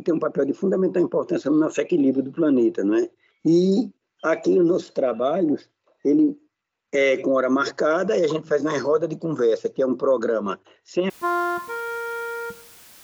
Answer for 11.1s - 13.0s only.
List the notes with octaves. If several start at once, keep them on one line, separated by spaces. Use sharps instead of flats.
F4
A#4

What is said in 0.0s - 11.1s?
tem um papel de fundamental importância no nosso equilíbrio do planeta, não é? E aqui nos nossos trabalhos, ele é com hora marcada e a gente faz uma roda de conversa, que é um programa sem